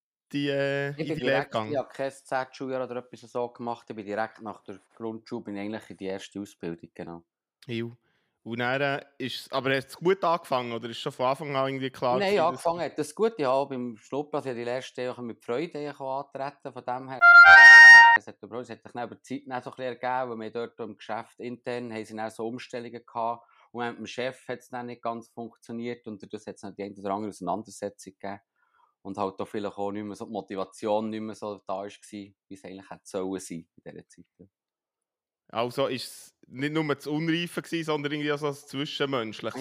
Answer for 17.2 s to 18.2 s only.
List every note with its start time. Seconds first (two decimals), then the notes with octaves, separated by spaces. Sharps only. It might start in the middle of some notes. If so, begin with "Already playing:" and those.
17.22 F5
17.33 F5
17.45 G5
17.56 A#5